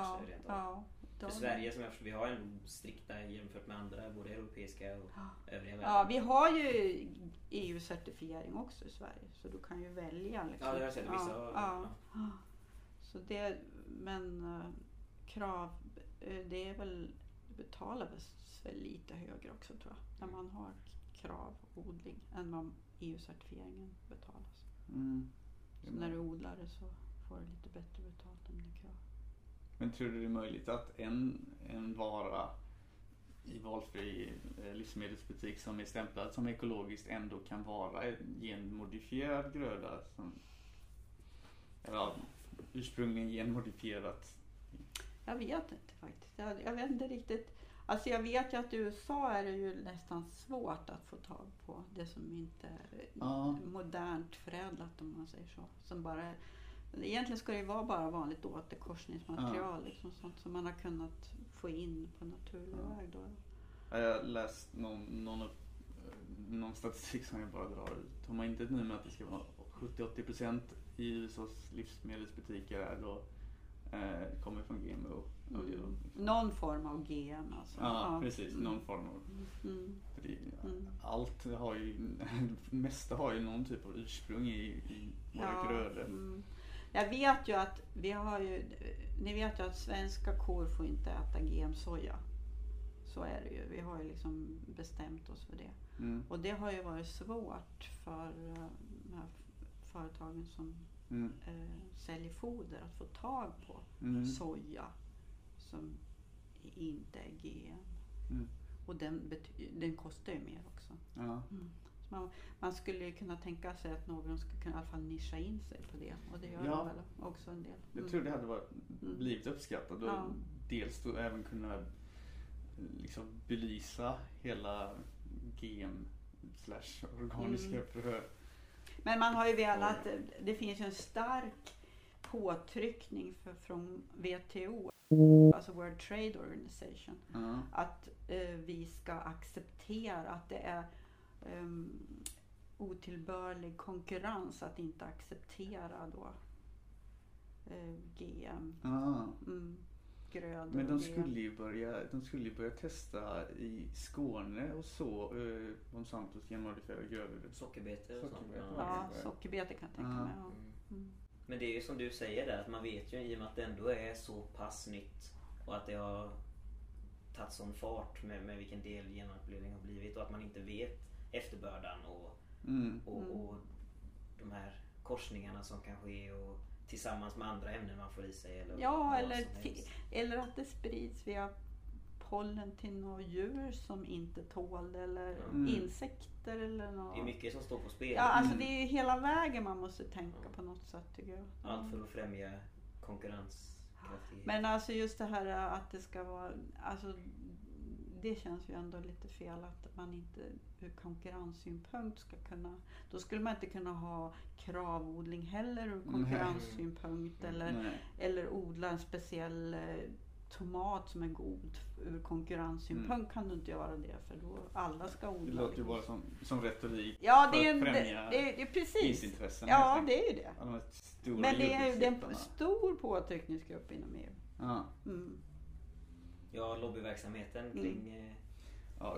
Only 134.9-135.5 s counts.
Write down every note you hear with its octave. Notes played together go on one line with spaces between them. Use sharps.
D#3